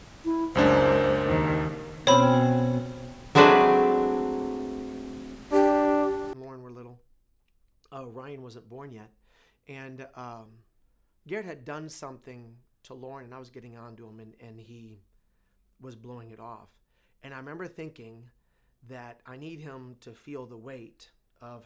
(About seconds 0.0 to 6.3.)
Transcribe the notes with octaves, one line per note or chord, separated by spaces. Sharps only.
E4
C#2 F#2 G#3 A#3 D4 C5
D#2 D#3
B2 C4 C#4 C#5 B5
F#3 G#3 A3 C4 D4 B4
D4 G4